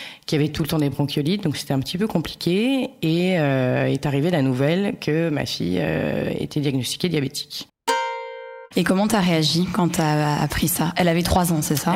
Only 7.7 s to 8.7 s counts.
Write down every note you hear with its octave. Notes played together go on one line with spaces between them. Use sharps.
A#4 C5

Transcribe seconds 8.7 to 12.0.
Et comment t'as réagi quand t'as appris ça? Elle avait trois ans, c'est ça?